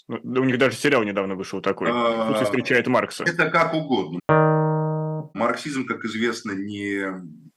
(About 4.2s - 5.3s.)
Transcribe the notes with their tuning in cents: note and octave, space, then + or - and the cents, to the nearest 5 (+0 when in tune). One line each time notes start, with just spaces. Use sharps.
D#3 +0 D5 +0